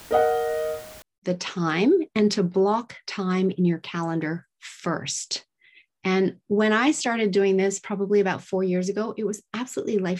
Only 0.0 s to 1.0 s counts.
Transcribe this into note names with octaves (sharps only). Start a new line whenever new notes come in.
A#4 D#5 F#5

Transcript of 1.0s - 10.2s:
the time and to block time in your calendar first. And when I started doing this, probably about four years ago, it was absolutely life